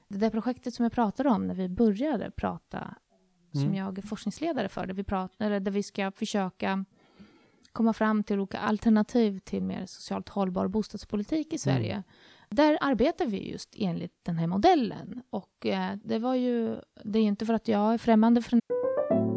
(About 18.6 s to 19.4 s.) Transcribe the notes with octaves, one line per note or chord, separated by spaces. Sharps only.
B4
C5
D5
A2 F#3 A3 C4 E5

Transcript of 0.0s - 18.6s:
Det där projektet som jag pratade om när vi började prata, mm. som jag är forskningsledare för, där vi, pratar, där vi ska försöka komma fram till olika alternativ till mer socialt hållbar bostadspolitik i Sverige. Mm. Där arbetar vi just enligt den här modellen. Och eh, det var ju, det är inte för att jag är främmande för den